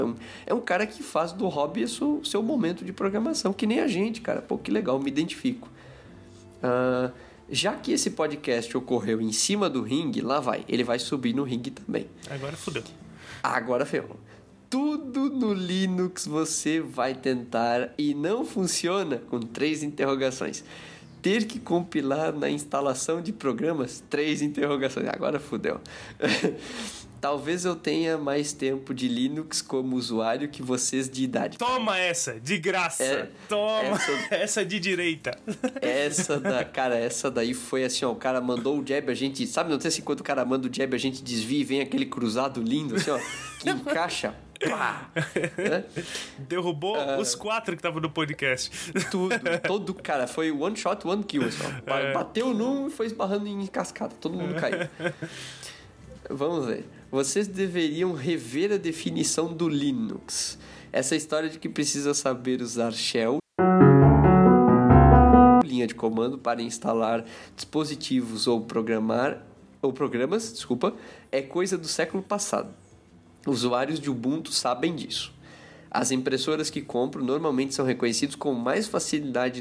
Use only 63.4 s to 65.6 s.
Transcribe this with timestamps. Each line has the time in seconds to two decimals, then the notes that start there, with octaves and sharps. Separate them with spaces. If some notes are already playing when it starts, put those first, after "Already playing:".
63.59 F#3
63.80 C#3
64.02 D2
64.24 F#3
64.46 B3
64.68 B2
64.89 C#2
65.12 B3
65.33 B3